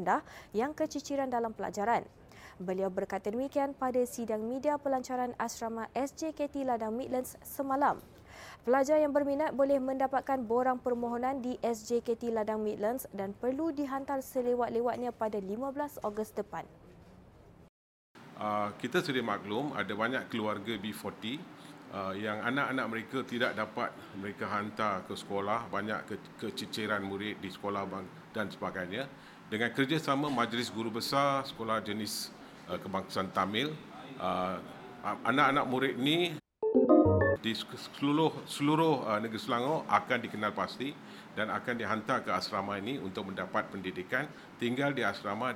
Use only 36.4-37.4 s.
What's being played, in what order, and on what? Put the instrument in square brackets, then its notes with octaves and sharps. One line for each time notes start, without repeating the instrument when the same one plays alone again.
[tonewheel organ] A4
B3 C4 G4 A4
D4 D#4 F4 C5 D#5
G2 A#4
G#4 C#5 A5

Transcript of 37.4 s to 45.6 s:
di seluruh seluruh uh, negeri Selangor akan dikenal pasti dan akan dihantar ke asrama ini untuk mendapat pendidikan, tinggal di asrama